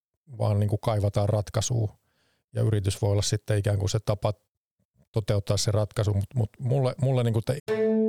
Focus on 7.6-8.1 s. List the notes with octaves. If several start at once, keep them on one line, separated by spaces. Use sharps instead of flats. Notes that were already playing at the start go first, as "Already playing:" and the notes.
A3